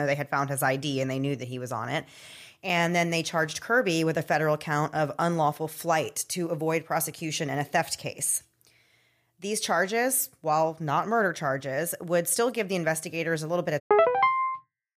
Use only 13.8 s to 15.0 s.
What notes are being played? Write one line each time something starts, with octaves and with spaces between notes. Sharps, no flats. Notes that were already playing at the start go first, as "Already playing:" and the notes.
G#4
E5
B4
G5
C6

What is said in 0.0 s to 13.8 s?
though they had found his ID and they knew that he was on it. And then they charged Kirby with a federal count of unlawful flight to avoid prosecution in a theft case. These charges, while not murder charges, would still give the investigators a little bit of